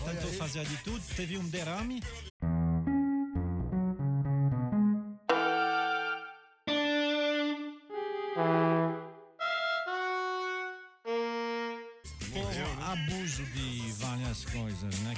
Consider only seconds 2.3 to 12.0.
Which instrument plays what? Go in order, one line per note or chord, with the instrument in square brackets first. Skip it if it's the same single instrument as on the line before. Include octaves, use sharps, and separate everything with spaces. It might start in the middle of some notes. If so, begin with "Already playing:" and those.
[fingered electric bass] E2
C#4
F2
B1
F#3
C#3
C#3
B2
G#3
[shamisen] E3 [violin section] A4 D6 [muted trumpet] F#5 [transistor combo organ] G5 F6
[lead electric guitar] D4
[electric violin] G4 G#4
[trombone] E3
[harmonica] E5 F5
F#4 F#5
A#3